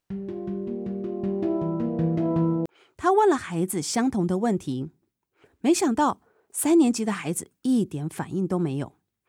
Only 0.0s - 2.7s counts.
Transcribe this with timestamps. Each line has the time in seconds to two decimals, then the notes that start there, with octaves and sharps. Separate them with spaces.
0.10 G3
0.29 F4
0.47 G3
0.67 A#3
0.86 G3
1.04 F4
1.24 G3
1.43 E4
1.61 E3
1.80 A#3
1.99 E3
2.17 E4
2.36 E3